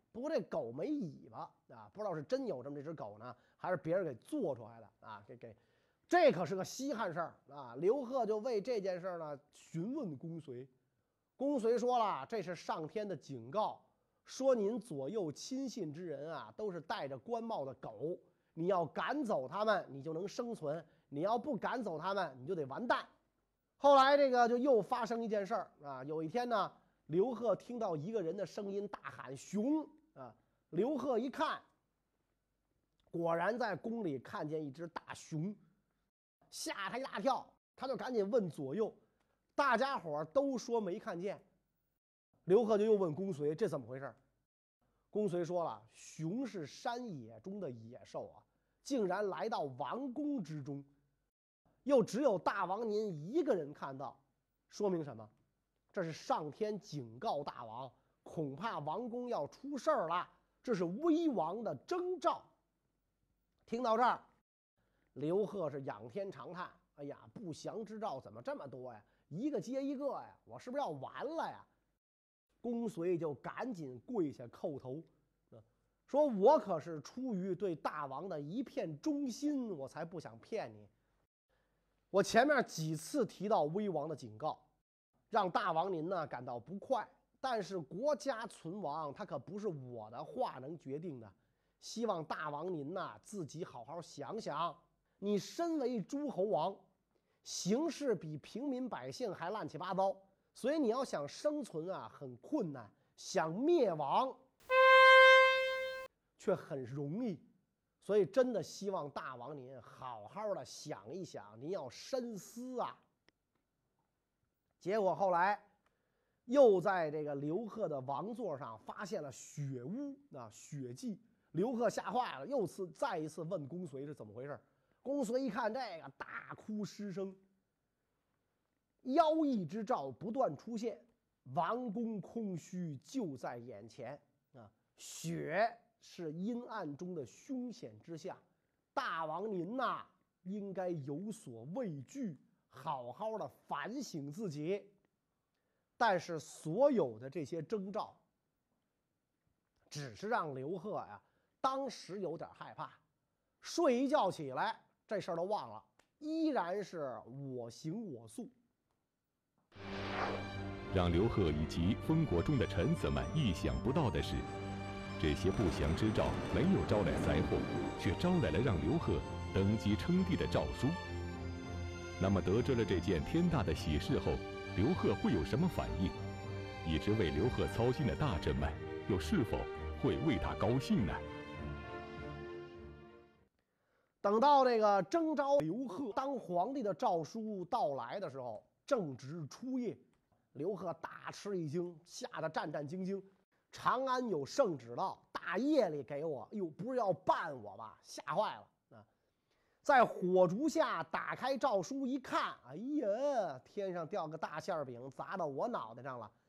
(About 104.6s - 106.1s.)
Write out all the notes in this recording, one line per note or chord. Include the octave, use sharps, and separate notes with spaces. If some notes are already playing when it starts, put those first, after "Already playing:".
C5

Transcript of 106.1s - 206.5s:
却很容易。所以真的希望大王您好好的想一想，您要深思啊。结果后来。又在这个刘贺的王座上发现了血污啊，血迹。刘贺吓坏了，又次再一次问公随是怎么回事。公随一看这个，大哭失声。妖异之兆不断出现，王宫空虚就在眼前啊！血是阴暗中的凶险之象，大王您呐，应该有所畏惧，好好的反省自己。但是所有的这些征兆，只是让刘贺呀当时有点害怕，睡一觉起来这事儿都忘了，依然是我行我素。让刘贺以及封国中的臣子们意想不到的是，这些不祥之兆没有招来灾祸，却招来了让刘贺登基称帝的诏书。那么得知了这件天大的喜事后。刘贺会有什么反应？一直为刘贺操心的大臣们，又是否会为他高兴呢？等到这个征召刘贺当皇帝的诏书到来的时候，正值初夜，刘贺大吃一惊，吓得战战兢兢。长安有圣旨到，大夜里给我，哟，不是要办我吧？吓坏了。在火烛下打开诏书一看，哎呀，天上掉个大馅饼砸到我脑袋上了！